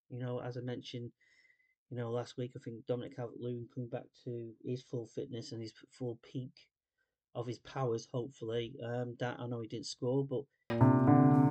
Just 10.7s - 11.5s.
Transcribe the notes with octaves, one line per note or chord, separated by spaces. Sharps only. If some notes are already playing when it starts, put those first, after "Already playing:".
Already playing: A#2
C3 D4
A#3
D3 C4
C4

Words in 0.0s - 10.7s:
You know, as I mentioned, you know, last week I think Dominic Calvert-Lewin coming back to his full fitness and his full peak of his powers. Hopefully, um, that I know he didn't score, but